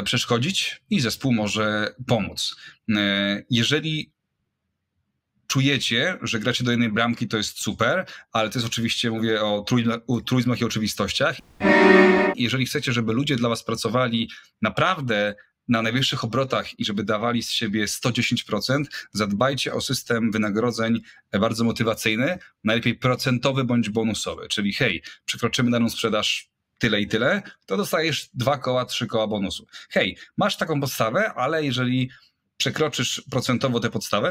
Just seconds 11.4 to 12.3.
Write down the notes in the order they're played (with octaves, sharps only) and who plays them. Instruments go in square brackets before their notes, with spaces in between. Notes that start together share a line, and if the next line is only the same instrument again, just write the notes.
[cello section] F#3 G3 A#3 D4 D#4 F#4